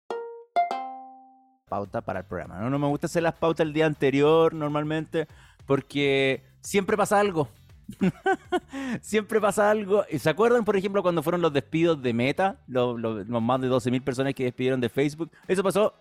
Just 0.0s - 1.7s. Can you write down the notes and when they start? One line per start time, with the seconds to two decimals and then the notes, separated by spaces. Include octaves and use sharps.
0.10 A#4
0.56 F5
0.71 C4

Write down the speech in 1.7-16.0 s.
pauta para el programa. No, no me gusta hacer las pautas el día anterior normalmente, porque siempre pasa algo Siempre pasa algo. ¿Se acuerdan, por ejemplo, cuando fueron los despidos de Meta? Los, más de 12.000 personas que despidieron de Facebook. Eso pasó